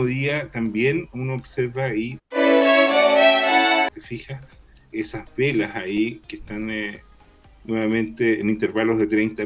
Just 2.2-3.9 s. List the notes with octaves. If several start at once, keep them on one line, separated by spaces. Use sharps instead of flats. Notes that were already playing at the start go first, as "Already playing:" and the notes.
C#4 E4 A4 B4 D5
C#5 E5
A3 C#4 F#4 D5 F#5
E5 G5
C#4 E4 A4 F#5 A5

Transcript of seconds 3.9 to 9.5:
te fijas, esas velas ahí que están eh, nuevamente en intervalos de 30